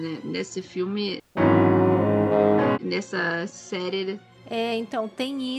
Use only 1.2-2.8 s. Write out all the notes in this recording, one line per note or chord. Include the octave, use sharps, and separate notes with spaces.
G#1 G#2 E3 F#3 C#4
G#2
G#2
B2 G#3 C#4